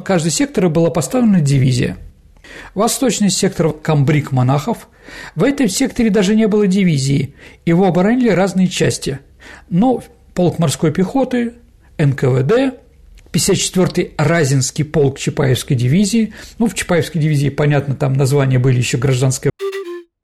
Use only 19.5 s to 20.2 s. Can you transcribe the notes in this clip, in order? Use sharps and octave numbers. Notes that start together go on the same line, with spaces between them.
G4
G4
F4